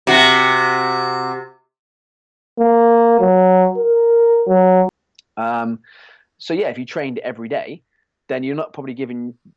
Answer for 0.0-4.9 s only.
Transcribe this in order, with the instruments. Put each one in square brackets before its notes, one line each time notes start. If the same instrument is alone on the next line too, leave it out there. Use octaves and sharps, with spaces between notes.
[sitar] C3 F#4
[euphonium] A#3
F#3
A#4
F#3